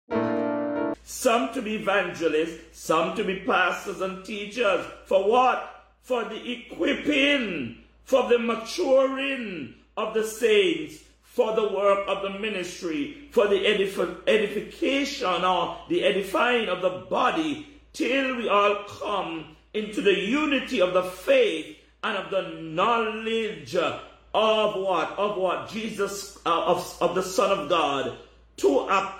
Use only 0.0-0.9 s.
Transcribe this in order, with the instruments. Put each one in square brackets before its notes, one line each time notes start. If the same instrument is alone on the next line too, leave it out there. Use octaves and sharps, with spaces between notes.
[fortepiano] A#2 A3 E4 A#4 [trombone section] A#3 D4
[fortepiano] A3 E4 A#4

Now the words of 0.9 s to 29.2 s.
some to be evangelists, some to be pastors and teachers. For what? For the equipping, for the maturing of the saints, for the work of the ministry, for the edif- edification or the edifying of the body, till we all come into the unity of the faith and of the knowledge of what? Of what? Jesus, uh, of, of the Son of God, to a